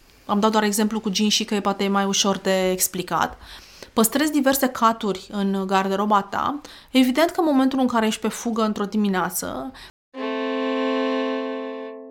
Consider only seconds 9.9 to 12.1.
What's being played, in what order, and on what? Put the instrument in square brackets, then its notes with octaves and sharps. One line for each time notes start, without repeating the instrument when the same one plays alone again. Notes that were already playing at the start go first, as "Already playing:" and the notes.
[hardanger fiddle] A3 C4